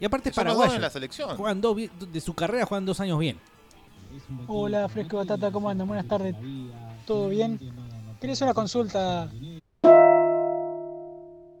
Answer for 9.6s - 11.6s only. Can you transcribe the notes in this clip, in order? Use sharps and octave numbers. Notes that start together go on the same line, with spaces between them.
D#4 F4 E5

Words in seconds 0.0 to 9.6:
Y aparte es paraguayo. en la selección. Juegan dos de su carrera juegan dos años bien. Hola, Fresco Batata, ¿cómo andan? Buenas tardes. ¿Todo bien? Quería hacer una consulta